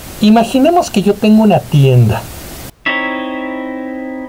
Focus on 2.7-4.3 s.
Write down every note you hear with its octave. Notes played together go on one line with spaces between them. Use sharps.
C4 D#4 E4 C#5 E5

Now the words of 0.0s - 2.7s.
imaginemos que yo tengo una tienda